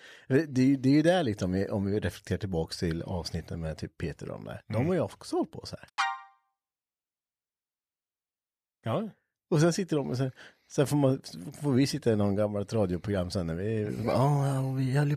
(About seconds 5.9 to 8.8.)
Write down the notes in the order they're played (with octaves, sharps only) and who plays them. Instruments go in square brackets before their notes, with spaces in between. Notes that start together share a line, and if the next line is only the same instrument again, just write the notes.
[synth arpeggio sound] G5 A#5 C6 D6 F6 A#6